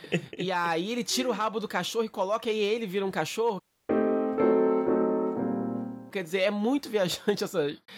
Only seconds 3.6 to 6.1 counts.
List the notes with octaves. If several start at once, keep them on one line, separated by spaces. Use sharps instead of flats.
A3 C4 D#4 G4
F#3 A3 C4 D#4 A4
F#3 A3 C4 D#4 A4
A#2 G3 C4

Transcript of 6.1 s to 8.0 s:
Quer dizer, é muito viajante essas,